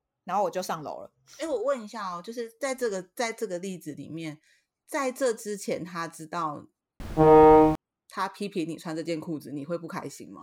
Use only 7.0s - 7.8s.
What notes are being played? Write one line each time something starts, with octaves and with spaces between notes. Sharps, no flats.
D#3